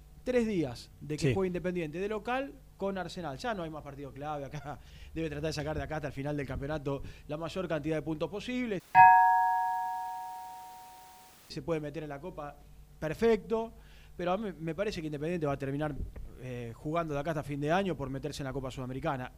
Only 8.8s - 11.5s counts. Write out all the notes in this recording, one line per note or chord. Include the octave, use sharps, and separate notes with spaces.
F#5 A#5 G#6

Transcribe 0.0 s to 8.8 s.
tres días de que Sí. juegue Independiente de local con Arsenal. Ya no hay más partido clave acá. Debe tratar de sacar de acá hasta el final del campeonato la mayor cantidad de puntos posible.